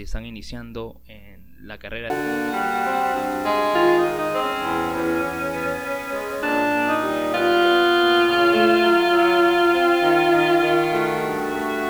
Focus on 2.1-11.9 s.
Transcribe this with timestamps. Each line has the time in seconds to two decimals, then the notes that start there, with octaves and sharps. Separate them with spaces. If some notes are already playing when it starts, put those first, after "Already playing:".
Already playing: D3 F#4
2.23 A#3
2.53 G3
2.83 C4
3.14 G2
3.43 G#3
3.74 D#3 F4
3.96 D#4
4.03 G#3
4.18 D#4
4.33 C4
4.41 C#4
4.63 E2
4.94 E2
5.23 E2
5.53 B3
5.83 B3
6.13 G#3
6.43 A#2 D4
6.73 A#2
6.87 D#4
7.03 G3
7.33 B3 F4
7.63 B3
7.92 A#2
8.23 C#3
8.53 A3
8.82 F#3
9.12 F#3
9.42 F#3
9.73 C4
10.03 D#3
10.32 D#3
10.63 D#3
10.92 A3 F#4
11.22 G2
11.52 A3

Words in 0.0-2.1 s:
están iniciando en la carrera